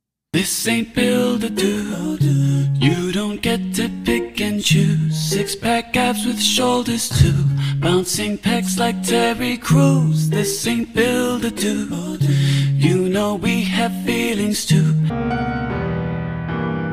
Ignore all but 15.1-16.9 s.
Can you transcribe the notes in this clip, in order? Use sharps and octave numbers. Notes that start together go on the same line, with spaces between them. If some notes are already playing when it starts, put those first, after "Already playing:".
Already playing: C#2 B2 A#3
F#5
E2 B2 G3 B3
G2 E3 A#3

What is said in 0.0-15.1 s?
This ain't build a dude. You don't get to pick and choose. Six pack abs with shoulders too. Bouncing pecs like Terry Crews. This ain't build a dude. You know we have feelings too.